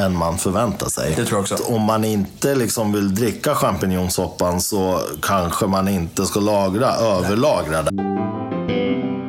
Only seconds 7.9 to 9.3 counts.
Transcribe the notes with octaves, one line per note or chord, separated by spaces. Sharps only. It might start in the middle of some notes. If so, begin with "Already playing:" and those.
Already playing: G2
G4
A2
C4
F3
G2 B3
C3
G3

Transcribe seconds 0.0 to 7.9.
än man förväntar sig. Det tror jag också. Om man inte liksom vill dricka champinjonsoppan så kanske man inte ska lagra, överlagra det